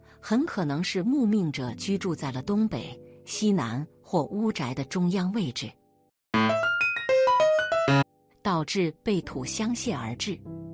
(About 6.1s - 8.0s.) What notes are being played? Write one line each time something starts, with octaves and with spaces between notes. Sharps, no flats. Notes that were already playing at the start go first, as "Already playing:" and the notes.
A2
E5
F6
D#7
A#6
C5
B5
D#5
F#6
E5
C#3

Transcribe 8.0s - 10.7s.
导致被土相泄而至。